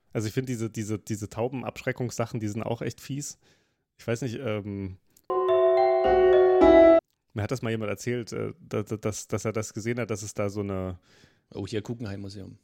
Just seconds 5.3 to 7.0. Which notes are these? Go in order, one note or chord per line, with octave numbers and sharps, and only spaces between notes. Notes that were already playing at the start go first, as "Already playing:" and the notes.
Already playing: F#4 C5 C6
E5
G5
F#4 C5
D#5
E4 G#5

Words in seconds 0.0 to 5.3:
Also ich finde diese, diese, diese Taubenabschreckungssachen, die sind auch echt fies. Ich weiß nicht, ähm,